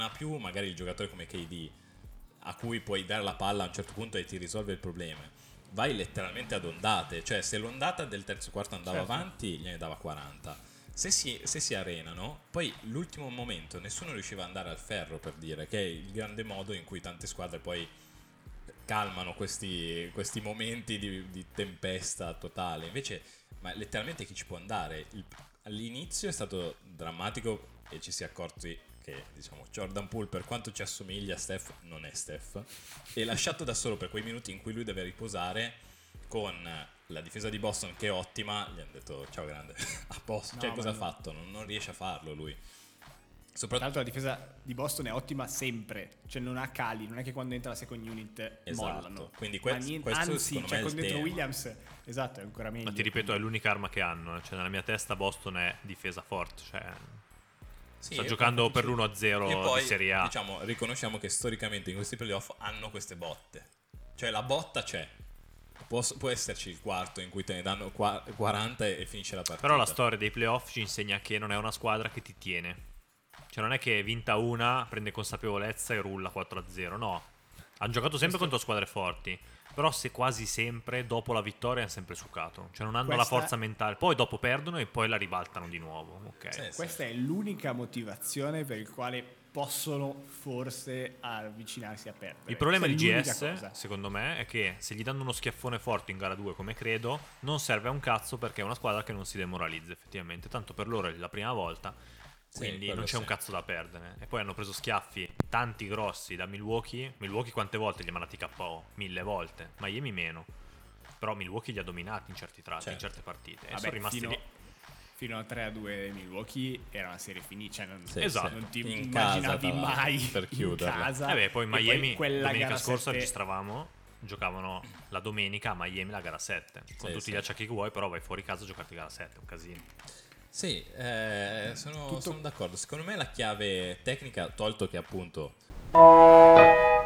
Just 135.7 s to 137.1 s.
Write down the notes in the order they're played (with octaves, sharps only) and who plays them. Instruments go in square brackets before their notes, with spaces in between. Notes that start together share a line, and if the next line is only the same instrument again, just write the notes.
[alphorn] E3 [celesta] E5 B5 [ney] G#5
[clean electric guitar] B4 D#5